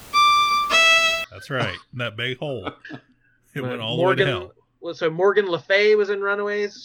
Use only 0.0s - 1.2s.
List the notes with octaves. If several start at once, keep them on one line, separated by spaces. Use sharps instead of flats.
D6
E5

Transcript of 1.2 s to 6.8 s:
That's right. That big hole. It But went all the way to Morgan, hell. well, so Morgan Le Fay was in Runaways.